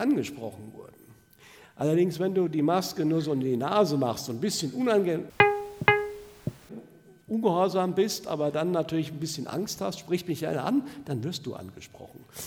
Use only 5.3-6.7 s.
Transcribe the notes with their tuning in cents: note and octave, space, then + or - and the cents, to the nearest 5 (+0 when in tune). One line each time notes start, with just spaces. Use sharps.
G#4 -25
G#4 -5